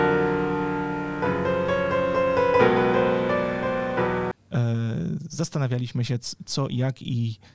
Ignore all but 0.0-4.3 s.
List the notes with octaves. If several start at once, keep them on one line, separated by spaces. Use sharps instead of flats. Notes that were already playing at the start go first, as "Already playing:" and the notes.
Already playing: F2 D3 F#3 A#4
F#2 C#3 F3 B4
C5
C#5
C5
C5
B4
B4
C#2 B2 F#3 A#4
B4
C5
D5
C5
E2 B2 F#3 B4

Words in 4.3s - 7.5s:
e, zastanawialiśmy się co jak i